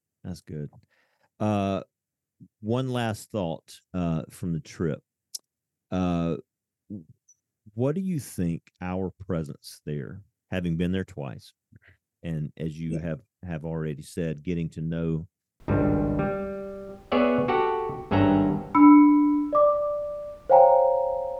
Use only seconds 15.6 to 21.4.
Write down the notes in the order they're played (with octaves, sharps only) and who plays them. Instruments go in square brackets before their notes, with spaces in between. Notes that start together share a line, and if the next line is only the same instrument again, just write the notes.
[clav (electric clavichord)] G#1 C#2 G2 G3
G3
B3 G#4 C#5 D5 E5 F#5
F#4 G4 A4 F#5
G#1 G2 C#4 E5 F#5 A#5
[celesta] D4 B5 E6 C#7
D5 D6
C5 C#5 F5 G5 G#5 A#5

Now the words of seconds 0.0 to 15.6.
That's good. Uh, one last thought uh, from the trip. Uh, what do you think our presence there, having been there twice, and as you have have already said, getting to know